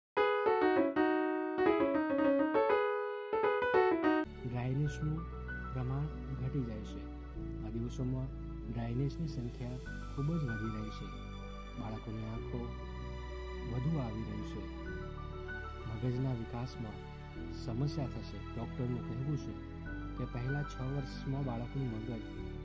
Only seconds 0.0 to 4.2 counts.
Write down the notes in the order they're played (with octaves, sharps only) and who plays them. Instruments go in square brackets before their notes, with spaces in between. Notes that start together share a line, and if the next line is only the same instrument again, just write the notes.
[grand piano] G#4 B4
F#4 A4
D#4 F#4
C#4 E4
D#4 F#4
F#4
E4 G#4
C#4 E4
D#4
C#4
D#4
C#4
D#4
A4 C#5
G#4 B4
A4
G#4 B4
B4
F#4 A4
E4
D#4 F#4